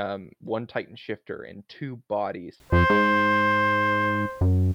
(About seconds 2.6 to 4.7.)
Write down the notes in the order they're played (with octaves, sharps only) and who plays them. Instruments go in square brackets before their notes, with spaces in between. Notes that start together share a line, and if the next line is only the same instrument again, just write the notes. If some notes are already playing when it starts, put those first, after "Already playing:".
[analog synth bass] F2 [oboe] C5
[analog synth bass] G#2
F#2